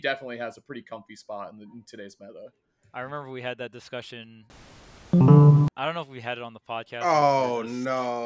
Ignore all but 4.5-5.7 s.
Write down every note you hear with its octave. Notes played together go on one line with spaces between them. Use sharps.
F3
C3
D3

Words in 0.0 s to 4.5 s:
definitely has a pretty comfy spot in, the, in today's meta. I remember we had that discussion.